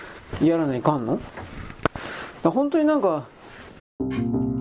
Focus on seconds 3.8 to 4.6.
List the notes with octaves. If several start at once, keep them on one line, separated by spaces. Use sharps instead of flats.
C2
A#2
C2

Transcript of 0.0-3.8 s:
やらないかんの？本当になんか、